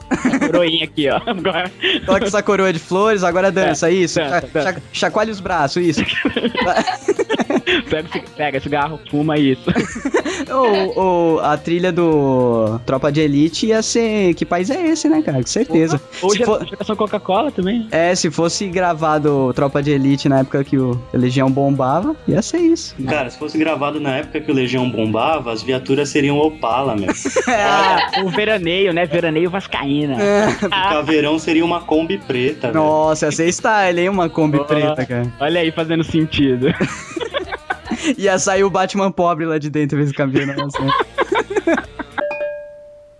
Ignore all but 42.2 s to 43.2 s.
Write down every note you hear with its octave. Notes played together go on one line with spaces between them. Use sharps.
D5
A5
D5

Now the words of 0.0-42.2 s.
Essa coroinha aqui, ó. Agora. Coloca essa coroa de flores, agora dança, isso. dança, Cha- cha- chacoalha os braços, isso. Pega, esse- pega cigarro, fuma isso. ou, ou a trilha do Tropa de Elite ia ser. Que país é esse, né, cara? Com certeza. Ou Se for- geração Coca-Cola também. É, se fosse gravado Tropa de Elite na época que o Legião bombava, ia ser isso. Cara, se fosse gravado na época que o Legião bombava, as viaturas seriam Opala, meu. Ah, o veraneio, né? Veraneio Vascaína. O caveirão seria uma Kombi preta, velho. Nossa, ia ser style, hein? Uma Kombi preta, cara. Olha aí, fazendo sentido. Ia sair o Batman pobre lá de dentro, esse cabelo.